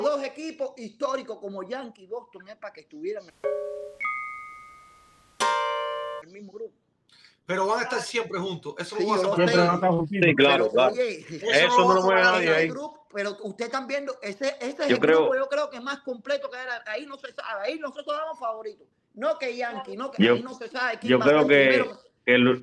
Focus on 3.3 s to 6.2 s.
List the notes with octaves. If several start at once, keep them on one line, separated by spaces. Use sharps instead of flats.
G#4 C#5 D5
D#6 C7 C#7
A#4 C5 D5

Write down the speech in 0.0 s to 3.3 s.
dos equipos históricos como Yankee y Boston es para que estuvieran en